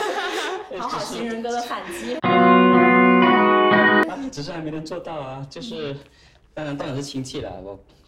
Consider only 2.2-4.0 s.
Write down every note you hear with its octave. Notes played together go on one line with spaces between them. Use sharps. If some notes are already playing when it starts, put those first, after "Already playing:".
F#3 B3 F4
F#3 B3 F4
G#3 D#4 F#4 B4
G#3 D#4 F#4 B4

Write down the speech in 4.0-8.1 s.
啊，只是还没能做到啊。就是，当然当然是亲戚了，我